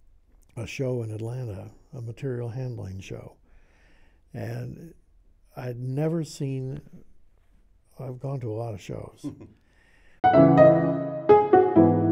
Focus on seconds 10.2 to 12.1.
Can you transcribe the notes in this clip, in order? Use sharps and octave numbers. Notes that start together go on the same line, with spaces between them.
F#5
C#2 C#3 E3 E5
D#5
G#4
F#4
G#2 E3 B3 E4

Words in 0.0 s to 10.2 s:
a show in Atlanta, a material handling show, and I'd never seen. I've gone to a lot of shows,